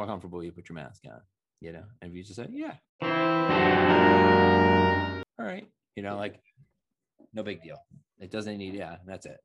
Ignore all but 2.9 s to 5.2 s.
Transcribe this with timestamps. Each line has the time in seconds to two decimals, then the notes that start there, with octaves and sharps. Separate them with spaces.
3.02 E3 C4 E4
3.49 F#2 D3 F3 F#4 G4 A4
3.88 G#3 A#3 D4 A#4